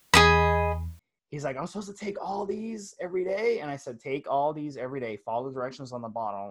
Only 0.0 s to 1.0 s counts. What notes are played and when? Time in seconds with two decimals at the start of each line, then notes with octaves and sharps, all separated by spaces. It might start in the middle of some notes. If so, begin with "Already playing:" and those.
0.14 E2 G#4 D#5 B5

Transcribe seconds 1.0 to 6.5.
he's like, I'm supposed to take all these every day. And I said, take all these every day. Follow the directions on the bottle.